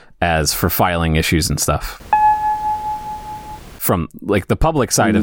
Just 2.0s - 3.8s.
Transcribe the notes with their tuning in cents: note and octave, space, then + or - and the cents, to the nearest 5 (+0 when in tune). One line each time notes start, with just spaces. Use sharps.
G#5 +40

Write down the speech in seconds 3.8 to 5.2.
From like the public side mm-hmm.